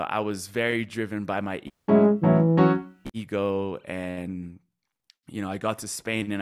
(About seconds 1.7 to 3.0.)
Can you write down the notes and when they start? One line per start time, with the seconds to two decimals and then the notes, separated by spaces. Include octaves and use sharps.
1.88 A2 F#3 G#3 C#4 E4
2.22 A2 E3 F#3 C#4 E4
2.57 F#3 C#4 F#4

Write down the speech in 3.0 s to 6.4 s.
ego and you know, I got to Spain and